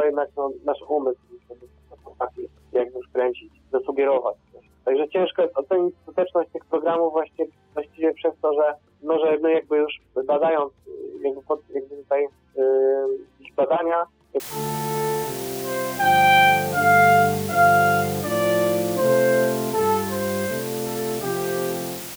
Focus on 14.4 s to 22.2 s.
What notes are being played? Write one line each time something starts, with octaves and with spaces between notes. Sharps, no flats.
D2 D3 A3 F4 A4
C3 G3 F4
C5
G2 D3 F3 A3 G5
G2 D3 A3 F5
G2 D3 F3 F5
A2 F3 D4 F4 D5
C3 A3 F4 C5
G2 G3 F4 A4
C5
C3 A3 D4 F4
A4
C3 F3 A3 C4 G4